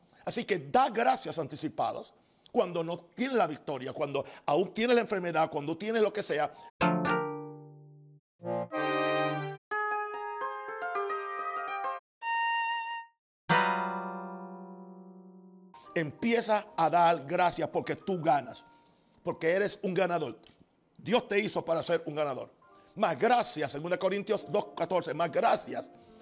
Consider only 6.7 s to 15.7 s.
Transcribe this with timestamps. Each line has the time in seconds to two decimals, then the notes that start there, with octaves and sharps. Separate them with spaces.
6.81 D3 F3 F#3 A3 F4
7.05 D4 G4 A#4
8.42 A#2 F3
8.73 D3 D#4 G4 C5 D#5 G5
9.71 G#4
9.91 G#5
10.14 A#5
10.41 C5
10.68 A4
10.82 F5
10.95 G4
11.09 D#5
11.39 D#5
11.56 F5
11.67 G5
11.84 C5
12.24 A#5
13.49 F#3 G3 F4 B4 D#5